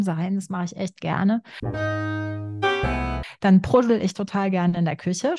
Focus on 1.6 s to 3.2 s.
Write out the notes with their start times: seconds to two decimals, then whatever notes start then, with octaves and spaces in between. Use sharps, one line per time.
1.62 G2 A#2
1.74 G#2 D#4
2.62 B3 C#4 G4
2.83 C2 E3 F3 G#3 A3 B3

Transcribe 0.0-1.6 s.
sein. Das mache ich echt gerne.